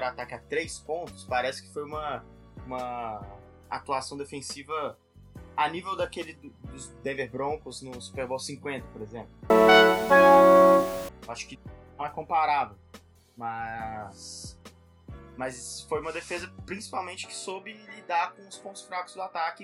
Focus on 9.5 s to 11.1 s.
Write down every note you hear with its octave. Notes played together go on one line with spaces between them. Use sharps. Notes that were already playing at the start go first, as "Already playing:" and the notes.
Already playing: F#3 A3 E4
F#5
F#3 C#4 E4 G#5